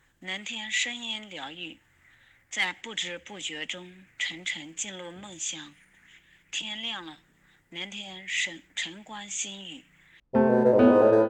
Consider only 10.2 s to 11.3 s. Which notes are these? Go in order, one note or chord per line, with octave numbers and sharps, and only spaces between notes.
C3 A3
B2
B2
G#2
A2 B3
G#2
A2
A2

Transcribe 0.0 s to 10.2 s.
能听声音疗愈，在不知不觉中沉沉进入梦乡，天亮了。能听晨晨光新语，